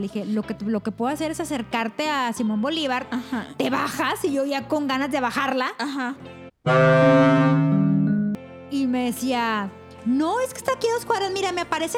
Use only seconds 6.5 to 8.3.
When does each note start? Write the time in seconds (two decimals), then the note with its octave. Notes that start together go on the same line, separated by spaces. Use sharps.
6.66 C3 D#3
7.02 C#4
7.38 D#3
7.72 G3
8.07 G#3